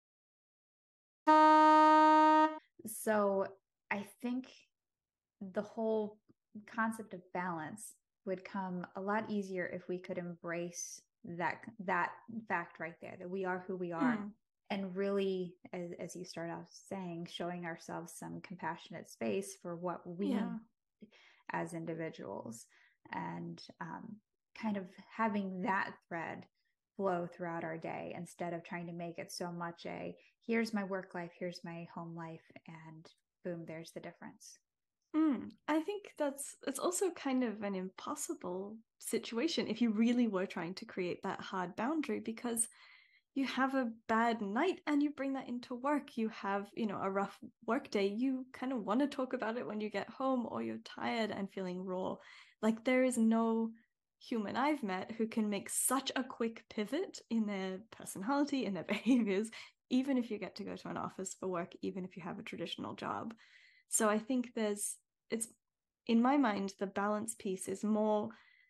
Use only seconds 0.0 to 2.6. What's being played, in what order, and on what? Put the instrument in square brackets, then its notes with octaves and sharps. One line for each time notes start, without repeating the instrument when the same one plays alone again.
[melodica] D#4